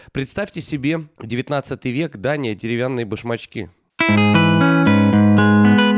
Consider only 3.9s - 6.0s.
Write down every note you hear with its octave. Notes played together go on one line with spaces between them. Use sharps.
E4
G#2
G#4
E3 B4
C#4
G#2 B4
G#2
G#3
B3
B4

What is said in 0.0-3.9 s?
Представьте себе 19 век, Дания, деревянные башмачки.